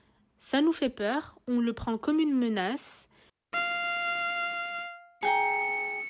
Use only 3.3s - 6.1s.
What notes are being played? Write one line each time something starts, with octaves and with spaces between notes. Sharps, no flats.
F5
G#4 G5 A#5 C#7